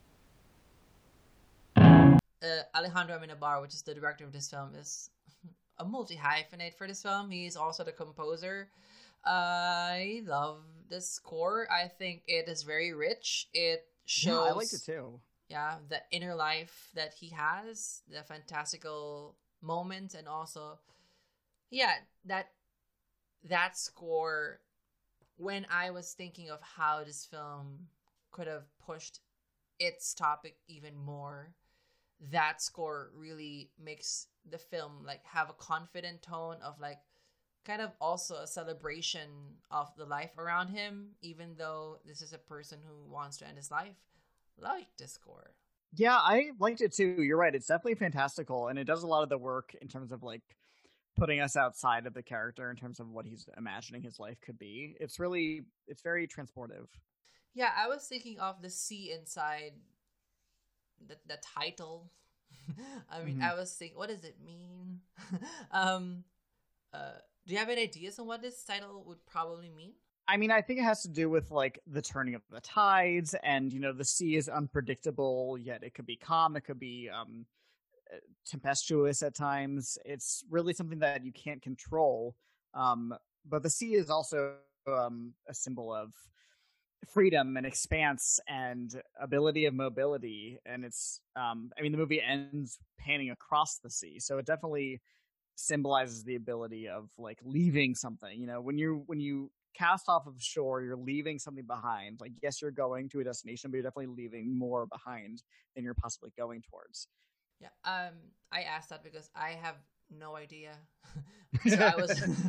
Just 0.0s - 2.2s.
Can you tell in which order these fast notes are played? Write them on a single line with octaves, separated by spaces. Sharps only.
G#2 E2 C#3